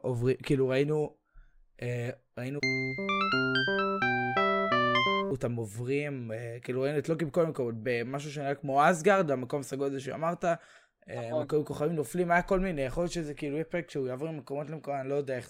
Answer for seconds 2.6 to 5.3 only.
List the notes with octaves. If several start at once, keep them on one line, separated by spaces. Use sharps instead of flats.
C3 C7
G3
D6
E6
C3 F6
G6
G3
E6
B2 G5
G3 E5
B2 D5
C6
G3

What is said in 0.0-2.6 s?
עוברים כאילו ראינו ראינו